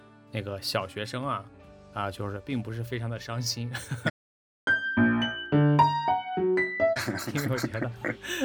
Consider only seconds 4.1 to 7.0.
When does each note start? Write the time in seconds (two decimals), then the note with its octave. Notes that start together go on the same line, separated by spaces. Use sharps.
4.67 G6
4.97 A#1
5.22 F#7
5.52 D3
5.79 A#5
6.08 F#5
6.37 F#3
6.57 B6
6.80 E5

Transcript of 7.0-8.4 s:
因为我觉得